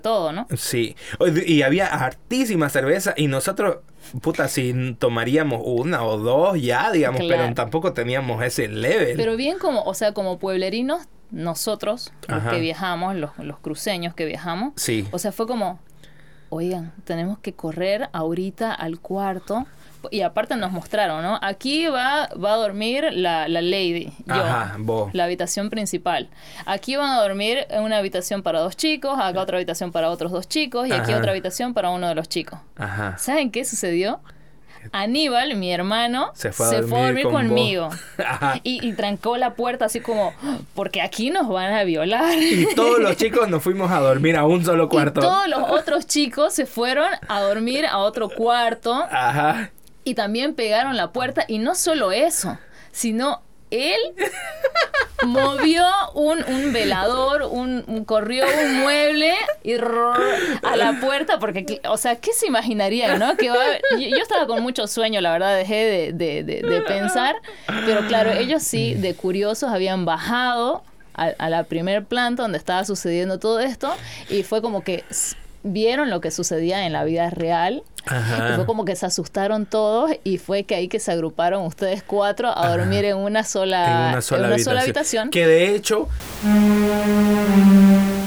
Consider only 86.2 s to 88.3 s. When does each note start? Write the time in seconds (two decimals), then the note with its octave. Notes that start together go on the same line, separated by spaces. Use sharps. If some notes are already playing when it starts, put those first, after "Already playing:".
86.41 G#3
87.42 G3